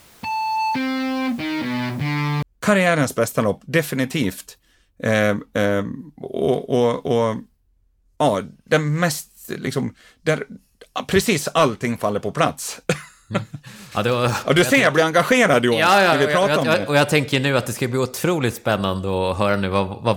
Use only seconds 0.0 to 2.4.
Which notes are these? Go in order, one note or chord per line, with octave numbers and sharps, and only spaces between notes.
A5
C4
D#3
B2
D3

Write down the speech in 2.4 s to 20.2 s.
karriärens bästa lopp, definitivt. Eh, eh, och, och, och, ja, den mest, liksom, där precis allting faller på plats. Mm. Ja, var, ja, du ser, jag blir engagerad Johan, ja, ja, vi pratar om det. Och jag tänker nu att det ska bli otroligt spännande att höra nu vad, vad